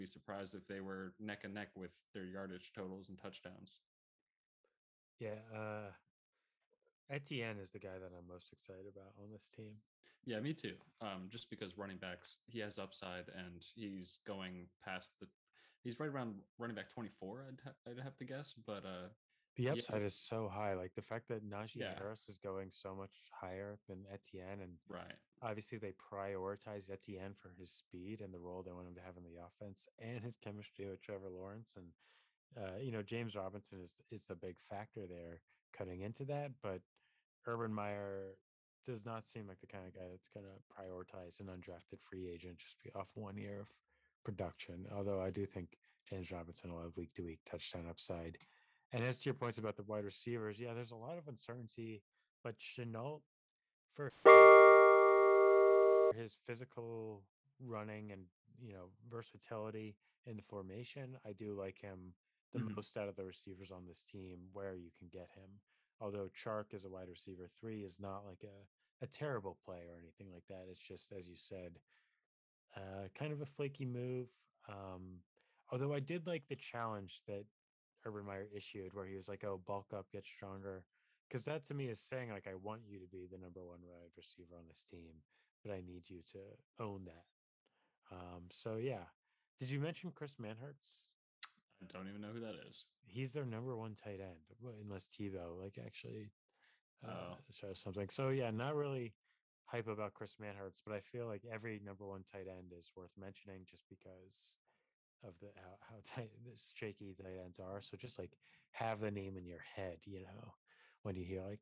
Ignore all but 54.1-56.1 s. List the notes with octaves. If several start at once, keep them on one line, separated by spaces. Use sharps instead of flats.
G4 A#4 D#5 C#6 D6 C7